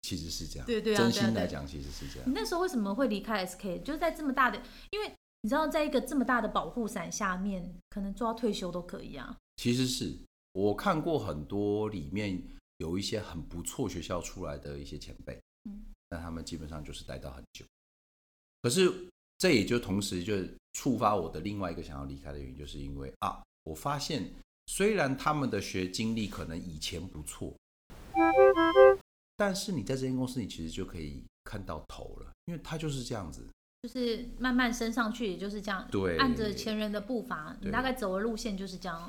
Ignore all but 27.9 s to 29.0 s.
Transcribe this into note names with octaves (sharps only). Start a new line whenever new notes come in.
E4 G5
G4 C5
E4 C6
G4 C5